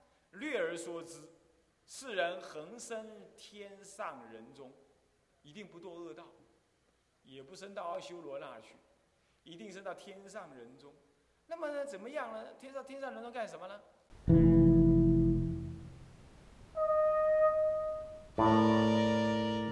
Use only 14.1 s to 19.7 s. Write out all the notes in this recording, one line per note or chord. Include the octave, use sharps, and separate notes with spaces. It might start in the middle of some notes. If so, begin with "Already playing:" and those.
F1 E3
D#5
A2 A#4 D5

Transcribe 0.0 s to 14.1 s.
略而说之，世人恒生天上人中，一定不堕恶道，也不升到阿修罗那去，一定升到天上人中。那么呢，怎么样呢？天上天上人中干什么呢？